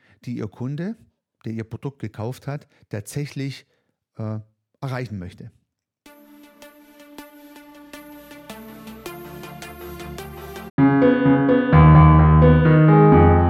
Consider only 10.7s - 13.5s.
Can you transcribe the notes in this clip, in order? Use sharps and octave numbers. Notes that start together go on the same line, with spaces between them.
C#3
B3
C#3
B3
D#2
D#2
D#2
B3
D#3
G#3
F2